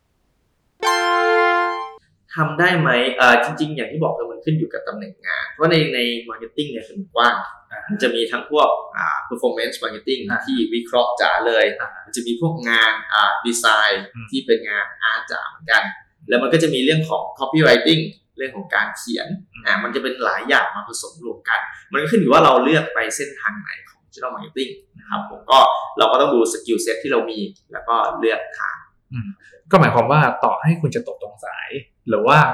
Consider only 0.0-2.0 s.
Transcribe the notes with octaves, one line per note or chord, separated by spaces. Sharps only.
F4 A4 G5 C6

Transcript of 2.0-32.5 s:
ทำได้ไหมเอ่อจริง ๆ อย่างที่บอกคือมันขึ้นอยู่กับตำแหน่งงาน เพราะในใน marketing เนี่ยคือมันกว้าง อ่ามันจะมีทั้งพวกอ่า performance marketing อ่าที่วิเคราะห์จ๋าเลยอ่ามันจะมีพวกงานอ่าดีไซน์อืมที่เป็นงาน art จ๋าเหมือนกัน แล้วมันก็จะมีเรื่องของ copywriting เรื่องของการเขียนอืมอ่ามันจะเป็นหลายอย่างมาผสมรวมกัน มันก็ขึ้นอยู่ว่าเราเลือกไปเส้นทางไหนของ digital marketing นะครับผมก็ เราก็ต้องดู skill set ที่เรามี แล้วก็เลือกทางก็หมายความว่าต่อให้คุณจะจบตรงสายหรือว่า